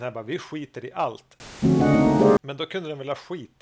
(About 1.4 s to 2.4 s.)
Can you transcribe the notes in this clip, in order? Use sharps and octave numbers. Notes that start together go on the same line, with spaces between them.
D3 F3 A3 C4 C#4 F#4
C#3 D4 D#5 F#5
A3 C4 C#4 D#4
A#3
G#3 G4 G#4 C5 D5 F5